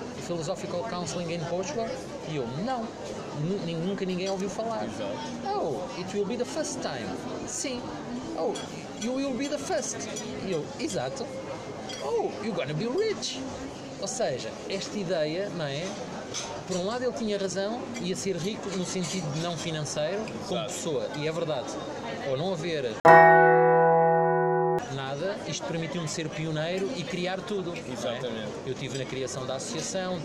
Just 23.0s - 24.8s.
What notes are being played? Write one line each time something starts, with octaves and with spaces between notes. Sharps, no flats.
E3 F#4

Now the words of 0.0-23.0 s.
philosophical counseling in Portugal? E eu, não. Nunca ninguém ouviu falar. Exato. Oh, it will be the first time. Sim. Oh, you will be the first. E eu, exato. Oh, you're gonna be rich. Ou seja, esta ideia, não é? Por um lado ele tinha razão, ia ser rico no sentido não financeiro, como pessoa. E é verdade. Ao não haver